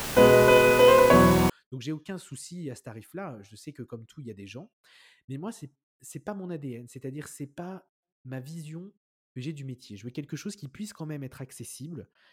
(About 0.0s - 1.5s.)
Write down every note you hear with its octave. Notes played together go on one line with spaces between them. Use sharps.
B2 G#3 B4
B4
B4
C5
B4
E2 B2 F#3 C#5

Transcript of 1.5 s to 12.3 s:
Donc j'ai aucun souci à ce tarif-là. Je sais que comme tout, il y a des gens, mais moi c'est c'est pas mon ADN, c'est-à-dire c'est pas ma vision j'ai du métier. Je veux quelque chose qui puisse quand même être accessible,